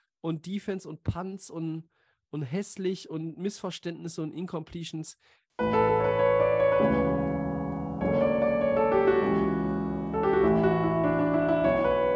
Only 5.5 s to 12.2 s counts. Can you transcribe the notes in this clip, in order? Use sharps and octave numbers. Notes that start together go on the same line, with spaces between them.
A1 A2 E3 B4
A4
A4
C#5
B4
C#5
D5
C#5
B4
E1 D2 C#3 E3 C#5
F#1 F#2 D3 C#5
D5
D5
C#5
A4
G4
F#4
C#2 C#3 E3
A4
G4
F#4
A1 A2 E3 E4
F#4
E4
D4
D4
E4
E4
B1 B2 C#5
B4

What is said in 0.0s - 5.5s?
und Defense und Punts und, und hässlich und Missverständnisse und Incompletions.